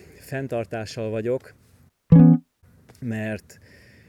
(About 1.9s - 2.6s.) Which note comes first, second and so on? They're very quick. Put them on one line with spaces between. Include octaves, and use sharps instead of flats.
E3 C#4 B3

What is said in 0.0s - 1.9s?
fenntartással vagyok,